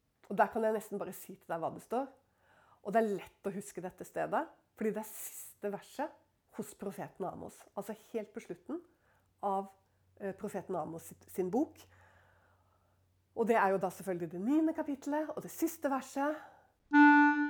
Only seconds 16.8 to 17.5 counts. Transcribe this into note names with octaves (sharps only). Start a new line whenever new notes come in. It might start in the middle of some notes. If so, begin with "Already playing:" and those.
D4